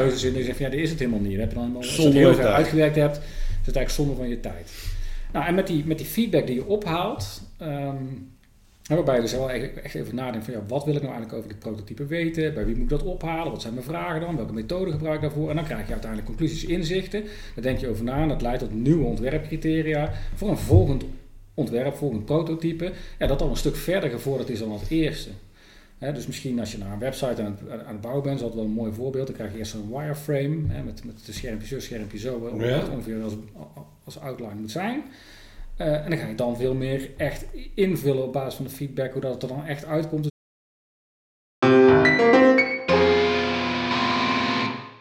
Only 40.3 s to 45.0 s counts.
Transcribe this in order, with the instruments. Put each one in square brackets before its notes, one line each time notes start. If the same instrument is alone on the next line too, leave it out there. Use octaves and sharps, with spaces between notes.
[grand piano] C3
G#1
B6
A#3
C4
C#7
[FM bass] F2 [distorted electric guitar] B2 F4 [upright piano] G#4 C5
[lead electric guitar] A2 C3